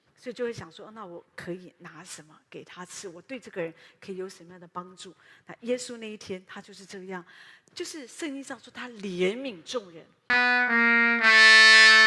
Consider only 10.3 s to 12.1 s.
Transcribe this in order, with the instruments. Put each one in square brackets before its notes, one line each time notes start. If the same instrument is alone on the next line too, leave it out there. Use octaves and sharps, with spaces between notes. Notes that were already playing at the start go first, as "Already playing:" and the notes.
Already playing: [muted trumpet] B3
A#3
A3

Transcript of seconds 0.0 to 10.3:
所以就会想说，那我可以拿什么给他吃？我对这个人可以有什么样的帮助？那耶稣那一天他就是这样，就是圣经上说他怜悯众人。